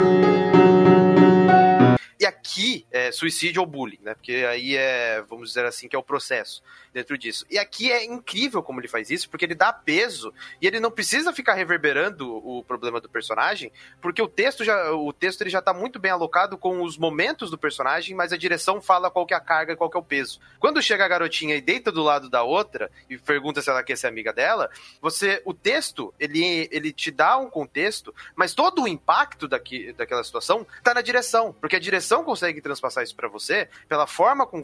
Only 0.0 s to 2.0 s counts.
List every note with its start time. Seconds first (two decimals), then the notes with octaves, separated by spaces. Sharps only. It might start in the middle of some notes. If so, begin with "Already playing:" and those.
Already playing: F#3 G#4
0.23 G#4
0.53 F#3
0.85 F#3
1.16 F#3
1.48 F#4
1.80 B2